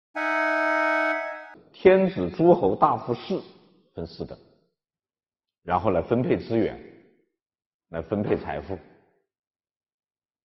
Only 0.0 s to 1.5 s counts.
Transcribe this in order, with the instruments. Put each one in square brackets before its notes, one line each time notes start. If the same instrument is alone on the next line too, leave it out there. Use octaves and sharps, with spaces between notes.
[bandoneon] D#4 E5 F#5 G#5